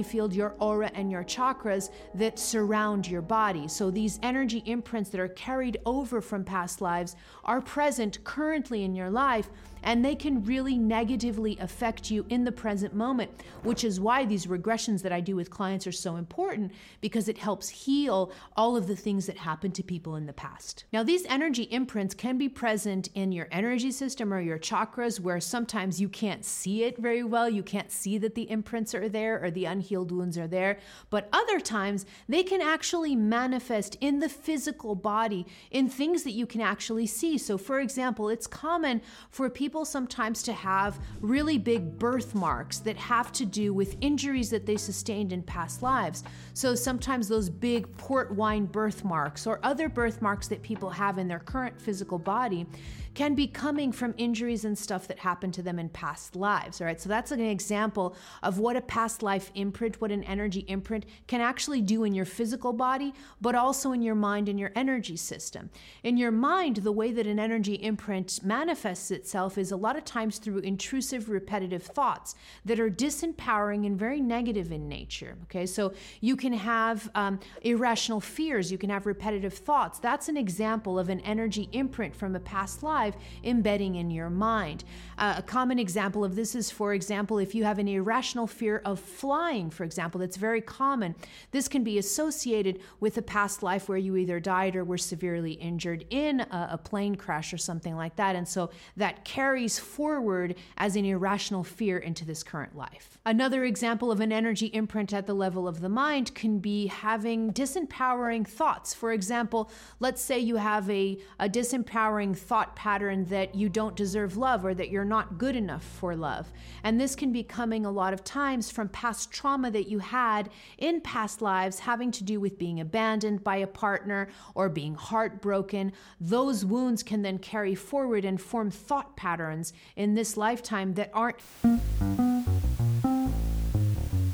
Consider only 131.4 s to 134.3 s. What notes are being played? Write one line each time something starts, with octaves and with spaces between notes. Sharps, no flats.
A#3
G#1
G2
B3
F#2
B1
A#2
C4
A1
G#2
D1
F#2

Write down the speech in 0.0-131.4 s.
field, your aura, and your chakras that surround your body. So these energy imprints that are carried over from past lives are present currently in your life and they can really negatively affect you in the present moment, which is why these regressions that I do with clients are so important because it helps heal all of the things that happened to people in the past. Now, these energy imprints can be present in your energy system or your chakras where sometimes you can't see it very well. You can't see that the imprints are there or the unhealed wounds are there. But other times, they can actually manifest in the physical body in things that you can actually see. So, for example, it's common for people sometimes to have really big birthmarks that have to do with injuries that they in past lives. So sometimes those big port wine birthmarks or other birthmarks that people have in their current physical body can be coming from injuries and stuff that happened to them in past lives. All right, so that's an example of what a past life imprint, what an energy imprint can actually do in your physical body, but also in your mind and your energy system. In your mind, the way that an energy imprint manifests itself is a lot of times through intrusive, repetitive thoughts that are disempowering and very negative in nature. Okay, so you can have um, irrational fears, you can have repetitive thoughts. That's an example of an energy imprint from a past life embedding in your mind. Uh, a common example of this is, for example, if you have an irrational fear of flying, for example, that's very common. This can be associated with a past life where you either died or were severely injured in a, a plane crash or something like that. And so that carries forward as an irrational fear into this current life. Another example of an energy imprint at the level of the mind can be having disempowering thoughts. For example, let's say you have a, a disempowering thought pattern that you don't deserve love or that you're not good enough for love. And this can be coming a lot of times from past trauma that you had in past lives having to do with being abandoned by a partner or being heartbroken. Those wounds can then carry forward and form thought patterns in this lifetime that aren't